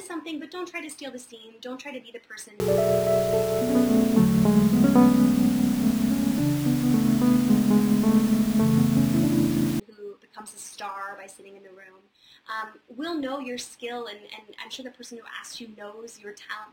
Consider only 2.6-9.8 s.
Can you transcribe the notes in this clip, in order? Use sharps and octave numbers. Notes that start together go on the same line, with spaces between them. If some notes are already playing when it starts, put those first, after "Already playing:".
Already playing: E2 B2 F#3 F#4 G#4 A4
D5
E5
E5
A4
B3
C#4
B3
A3
E2 D3 F#3 A3
G#3
B3
C#4
B3
A3
C#4
C#2 C#3 E3 D4
B3
B3
A3
B3
G#3
G#3
A3
F#2 C#3 E3 A3
B3
C#4
E4
D4
E4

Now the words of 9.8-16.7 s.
who becomes a star by sitting in the room. Um, we'll know your skill, and, and, I'm sure the person who asked you knows your talent